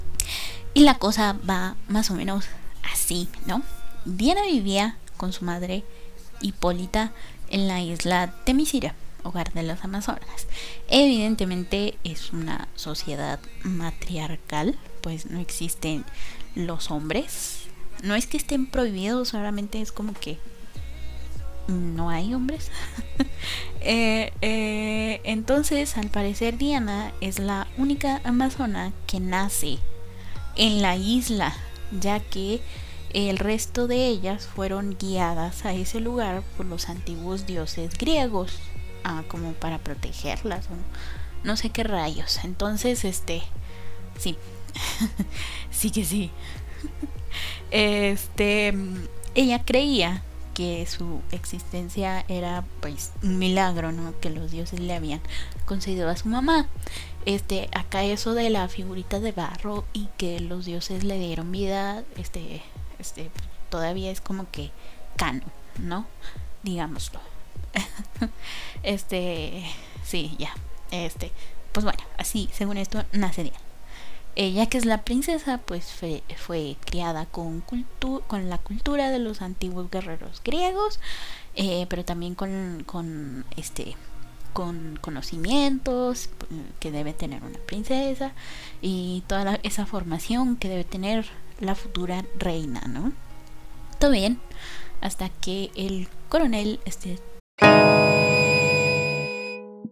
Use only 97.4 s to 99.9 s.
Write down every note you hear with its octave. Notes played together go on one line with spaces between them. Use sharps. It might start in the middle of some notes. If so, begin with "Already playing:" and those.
D2 G2 C3 D#3 G#3 D#4 B4 D#7